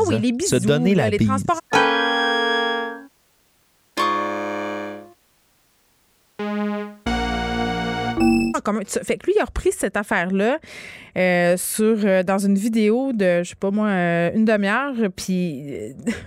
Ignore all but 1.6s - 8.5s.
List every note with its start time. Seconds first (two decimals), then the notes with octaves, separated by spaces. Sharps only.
1.73 A#3 C#4 A4 B4 G5 G6 G#6
3.97 G#2 F4 D5 C#6 D#6
6.39 G#3
7.06 A#1 A#3 F#5
8.17 G1 A#3 E4 E7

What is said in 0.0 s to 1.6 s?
oui, hein. les bisous, Se donner la les bise. transports